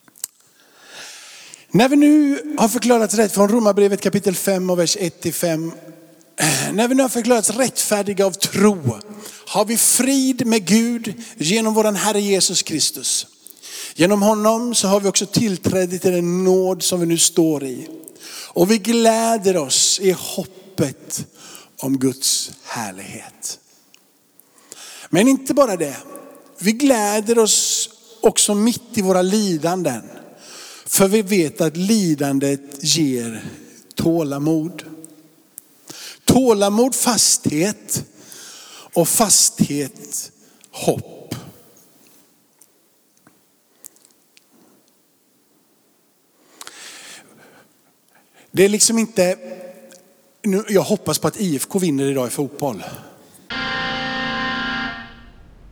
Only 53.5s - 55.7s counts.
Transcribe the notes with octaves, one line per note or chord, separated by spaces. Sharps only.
A#3 C4